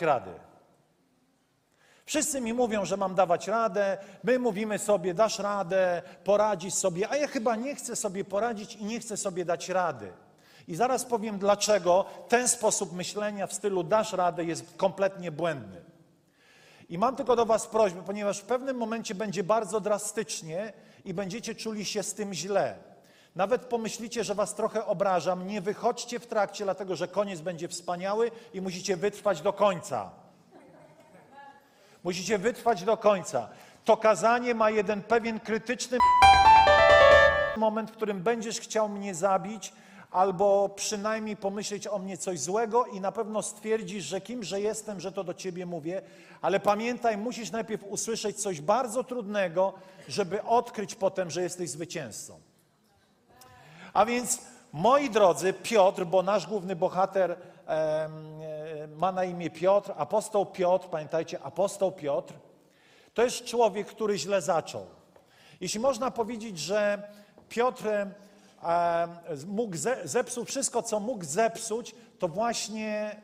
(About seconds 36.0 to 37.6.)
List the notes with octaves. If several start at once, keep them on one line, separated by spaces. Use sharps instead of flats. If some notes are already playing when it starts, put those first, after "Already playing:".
Already playing: B5
G5
G5
A5
G5
D5
E5
D5
C#5
D5